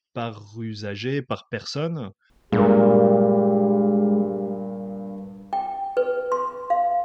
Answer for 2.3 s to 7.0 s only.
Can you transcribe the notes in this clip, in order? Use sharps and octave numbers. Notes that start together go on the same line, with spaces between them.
G2 A#2 G#3 A#3 G4
G5
B4
C6
F5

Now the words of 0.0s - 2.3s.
par usager, par personne,